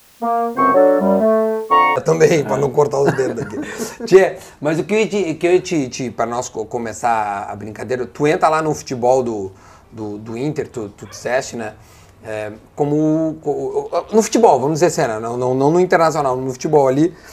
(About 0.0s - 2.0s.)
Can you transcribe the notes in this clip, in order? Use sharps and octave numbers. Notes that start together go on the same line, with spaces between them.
A#3
C#2 F#2 C3 C4 C5 C#6
F#3 D4 A4
F#2 G3
A3
F2 D3 A#5 C#6